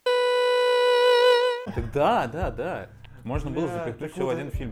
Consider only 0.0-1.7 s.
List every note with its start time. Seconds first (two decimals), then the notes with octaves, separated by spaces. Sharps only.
0.07 B4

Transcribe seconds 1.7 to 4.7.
Так да, да, да. Можно было Бля, запихнуть так все в вот, один фильм.